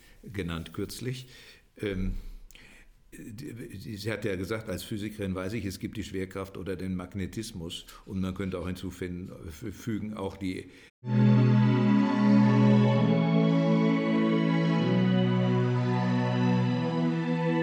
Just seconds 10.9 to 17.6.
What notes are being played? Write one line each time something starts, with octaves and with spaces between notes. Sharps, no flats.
B2 G#3 C#4 A5
B5
C#6
B5
E3 A3 C#4 C#6
B5
C#6
B5
G#5
B2 F#3 B3 B5
B5
A5
E3 B3 B5
A5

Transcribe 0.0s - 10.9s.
genannt kürzlich. Ähm, sie hat ja gesagt, als Physikerin weiß ich, es gibt die Schwerkraft oder den Magnetismus und man könnte auch hinzufügen, auch die,